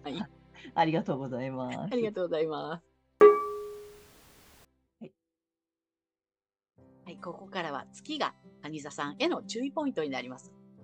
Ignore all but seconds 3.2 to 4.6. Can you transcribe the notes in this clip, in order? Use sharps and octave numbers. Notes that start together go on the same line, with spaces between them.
G#4